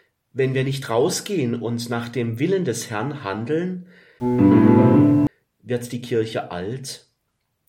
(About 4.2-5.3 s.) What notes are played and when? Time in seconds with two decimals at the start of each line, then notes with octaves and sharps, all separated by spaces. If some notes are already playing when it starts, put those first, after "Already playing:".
Already playing: B2
4.38 G2
4.51 A2
4.65 B2
4.78 C3
4.91 D3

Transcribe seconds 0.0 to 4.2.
wenn wir nicht rausgehen und nach dem Willen des Herrn handeln,